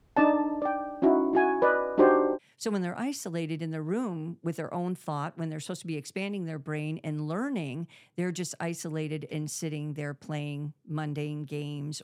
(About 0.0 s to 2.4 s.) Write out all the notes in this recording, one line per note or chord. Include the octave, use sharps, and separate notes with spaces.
D4 D#4 D5 A5
D5 G5
C#4 D#4 E4 F#4
E4 F#4 G#5
B4 D5 D#5
D4 D#4 F#4 G4 C5 D5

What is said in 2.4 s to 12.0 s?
So when they're isolated in the room with their own thought, when they're supposed to be expanding their brain and learning, they're just isolated and sitting there playing mundane games